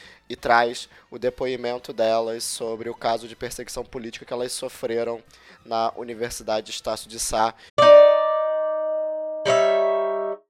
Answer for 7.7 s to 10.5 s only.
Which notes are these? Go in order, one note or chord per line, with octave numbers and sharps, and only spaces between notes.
D#4 D5
G3 D#4 C#5 E5